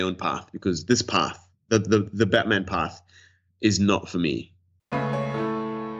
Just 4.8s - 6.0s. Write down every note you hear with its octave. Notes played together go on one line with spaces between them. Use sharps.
C#2 C#3 A3 B4
C#5
A2 A3 A4